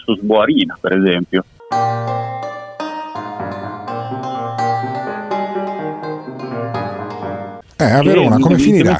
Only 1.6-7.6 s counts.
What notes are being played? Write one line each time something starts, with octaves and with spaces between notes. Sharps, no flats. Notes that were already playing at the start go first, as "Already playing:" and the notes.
Already playing: A#4
A#2 G4
C4
D5
D#4
G#2 F4
G2
F4
G#2
A#2 C4
C3
C4
A#2
A#2 G4
C3
D4
G#3
G3 G#3
G3
G#3
D#3
D#3 C5
C3
C3 F4
A#2
G2 G#4
G#2
A#3
G2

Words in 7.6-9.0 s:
Eh, a Verona come finirà?